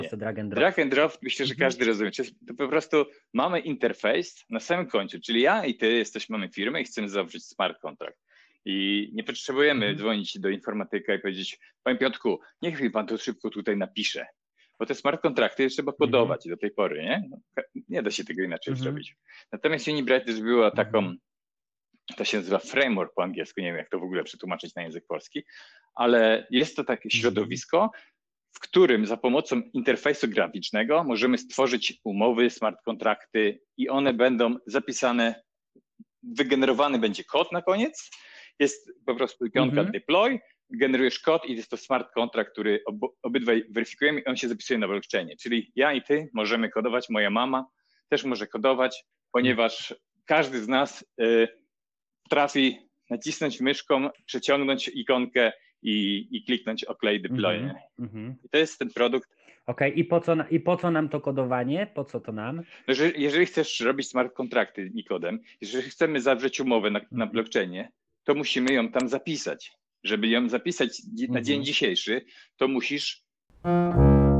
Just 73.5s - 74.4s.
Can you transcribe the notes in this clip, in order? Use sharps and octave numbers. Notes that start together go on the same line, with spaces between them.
F3
C#2